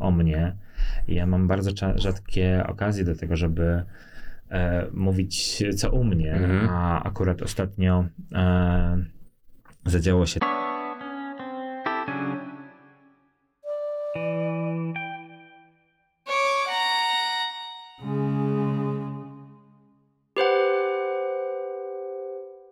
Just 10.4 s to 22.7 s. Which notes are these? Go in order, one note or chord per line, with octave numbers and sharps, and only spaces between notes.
B3 D4 C#5 E5
C#4
C4
E4 G4 A4
C#3 F#3 C#4 D4 G#5
D5
E3
G5
C#5 D6
F#5 A#5
C#3 G#3
G4 B4 C5 F#5